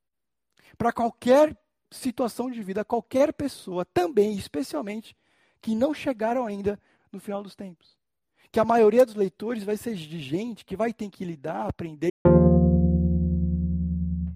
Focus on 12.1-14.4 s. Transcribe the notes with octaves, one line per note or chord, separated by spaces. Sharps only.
D#2 F3